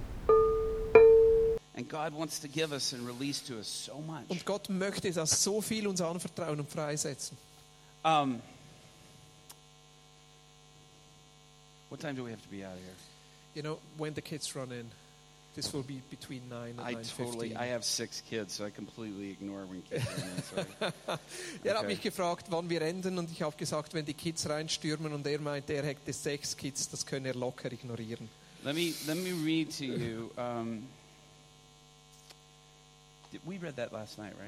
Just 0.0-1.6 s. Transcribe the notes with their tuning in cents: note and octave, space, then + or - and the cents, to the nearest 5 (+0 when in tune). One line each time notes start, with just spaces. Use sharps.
A4 +5
A4 +40